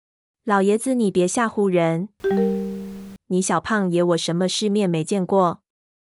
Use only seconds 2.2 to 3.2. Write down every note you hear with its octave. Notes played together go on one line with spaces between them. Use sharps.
G4
G3
A#4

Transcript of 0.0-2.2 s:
老爷子，你别吓唬人。